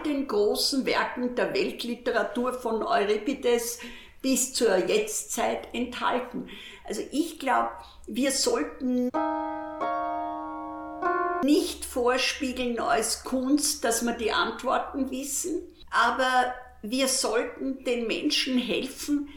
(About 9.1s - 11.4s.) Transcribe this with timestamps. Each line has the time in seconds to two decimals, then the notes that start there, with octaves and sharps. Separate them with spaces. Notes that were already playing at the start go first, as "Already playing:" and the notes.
9.14 D#4 E5 G#5
9.81 C#5 F5 A#5
11.02 F4 F#4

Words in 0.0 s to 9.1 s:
den großen Werken der Weltliteratur von Euripides bis zur Jetztzeit enthalten. Also ich glaube, wir sollten